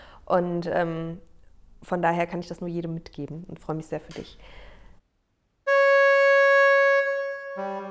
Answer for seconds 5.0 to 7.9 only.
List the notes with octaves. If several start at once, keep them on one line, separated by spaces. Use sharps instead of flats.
C#5
G3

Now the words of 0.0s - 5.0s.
Und ähm, von daher kann ich das nur jedem mitgeben und freue mich sehr für dich